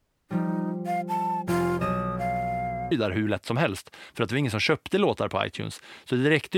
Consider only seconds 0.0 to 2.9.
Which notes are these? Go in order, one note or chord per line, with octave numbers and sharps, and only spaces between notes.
F3 G3 D#4
F5
A5
F1 F4
B1 D#5 D#6 E7
F5